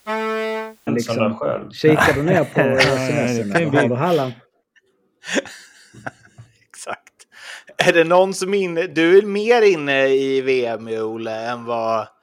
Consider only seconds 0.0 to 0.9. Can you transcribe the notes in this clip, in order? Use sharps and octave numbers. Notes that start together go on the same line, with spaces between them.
A3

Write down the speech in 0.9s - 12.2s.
Liksom? Kikar du ner på sms Har du Halland? Exakt. Är det någon som inne... Du är mer inne i VM, Olle, än vad